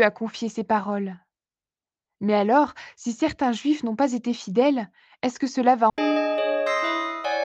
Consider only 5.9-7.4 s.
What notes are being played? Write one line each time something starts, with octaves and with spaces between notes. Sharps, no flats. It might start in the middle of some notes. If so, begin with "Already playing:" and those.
D4 G#4 D#5 G#5
D#5
G#4 C#5 D#5
C6 D#6 E6 G6 A#6 C7
E4 E5 D#6
C#5 D5 F#5 G#5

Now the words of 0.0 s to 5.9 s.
a confié ses paroles. Mais alors, si certains juifs n'ont pas été fidèles, est-ce que cela va